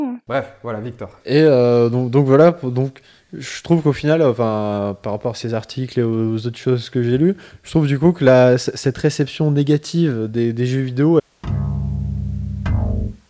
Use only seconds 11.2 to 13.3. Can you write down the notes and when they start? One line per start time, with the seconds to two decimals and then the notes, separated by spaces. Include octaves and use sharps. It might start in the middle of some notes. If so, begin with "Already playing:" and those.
11.44 C#2 G2
12.66 D1 G1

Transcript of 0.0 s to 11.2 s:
Hein. Bref, voilà, Victor. Et euh, donc, donc voilà, donc je trouve qu'au final, enfin, par rapport à ces articles et aux autres choses que j'ai lues, je trouve du coup que la, cette réception négative des, des jeux vidéo,